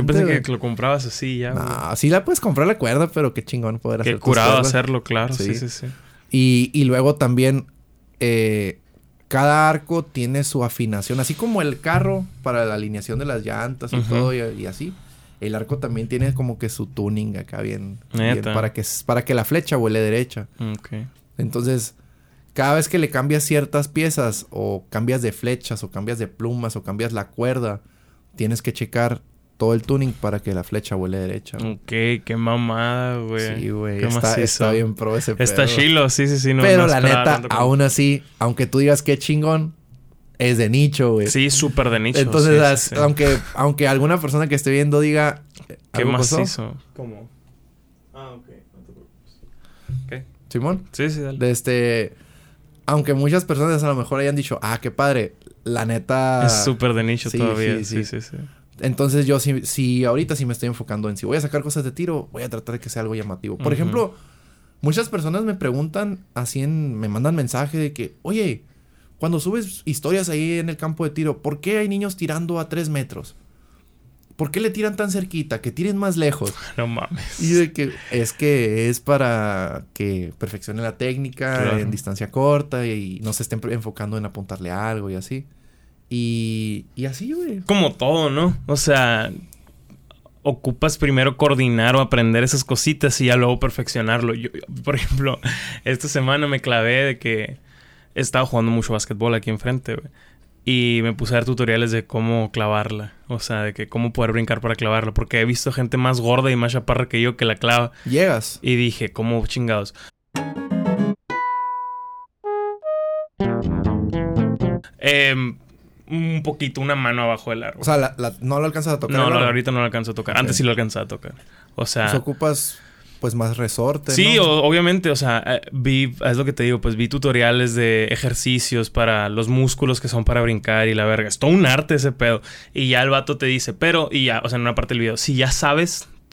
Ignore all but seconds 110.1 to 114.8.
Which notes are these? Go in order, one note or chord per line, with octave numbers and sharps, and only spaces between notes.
D#3 B3 C#4 D4 C#5 G#5
C#4 A#4
F3 G#3 C4
E3 F#3 G4 A4 B4 D#5
C#3 E3 G3 G#3 C#4
B4
G#4
D#5
A#2 G3
G1 E2 G2
E2 G#2 A3
F#1 E3
A2 D#3 A3 C4
A1 B2 F3 G3